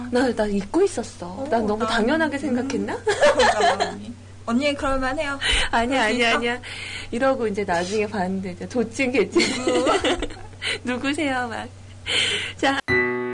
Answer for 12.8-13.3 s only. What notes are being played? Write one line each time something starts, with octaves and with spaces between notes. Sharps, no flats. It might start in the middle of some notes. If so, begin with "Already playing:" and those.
B2 B6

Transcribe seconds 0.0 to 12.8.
나, 나 잊고 있었어. 어, 난 너무 난- 당연하게 음. 생각했나? 맞아, 언니. 언니 그럴만 해요. 아니야, 아니야, 있어? 아니야. 이러고 이제 나중에 봤는데, 이제 도찐겠지. 누구세요, 막. 자,